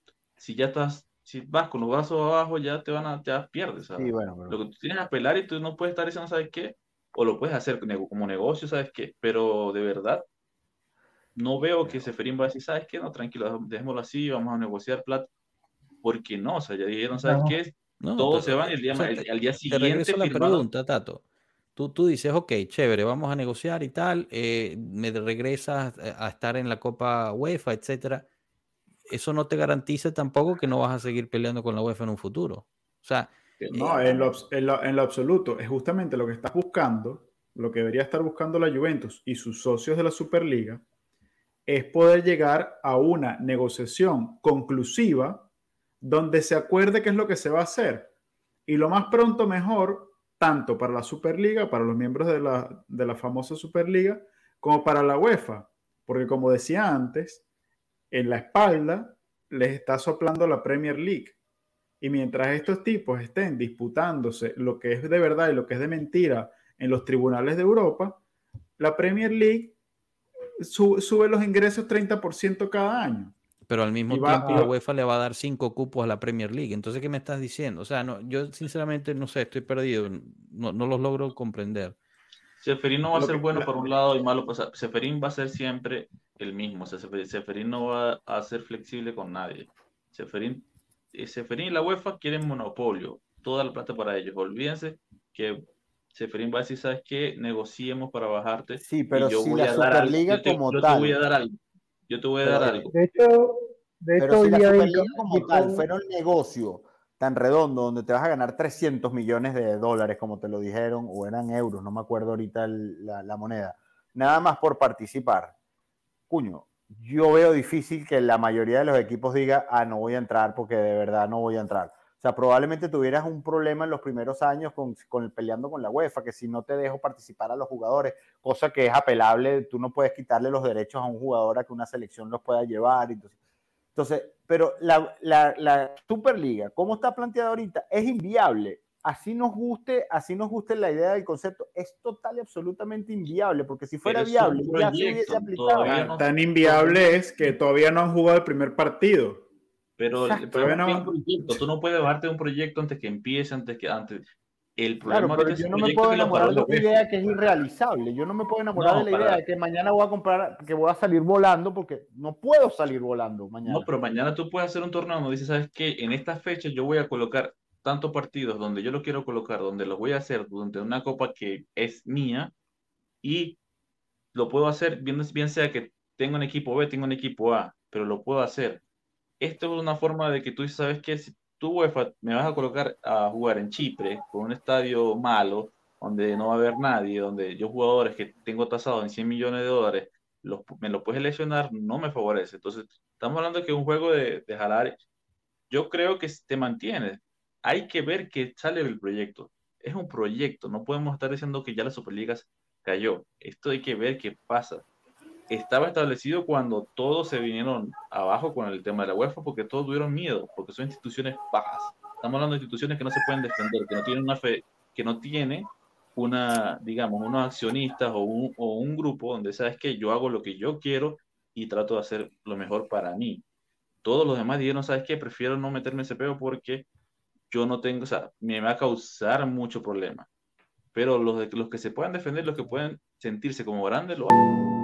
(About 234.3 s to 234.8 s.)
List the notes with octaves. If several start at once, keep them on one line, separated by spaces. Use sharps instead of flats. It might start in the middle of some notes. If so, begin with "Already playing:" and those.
Already playing: A#2 G3 A#3 A5